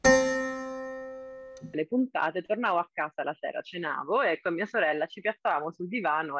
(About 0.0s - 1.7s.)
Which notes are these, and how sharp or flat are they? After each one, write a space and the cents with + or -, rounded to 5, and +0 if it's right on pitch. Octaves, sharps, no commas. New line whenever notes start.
C4 +0 A5 +0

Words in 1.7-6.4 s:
le puntate, tornavo a casa la sera, cenavo e con mia sorella ci piazzavamo sul divano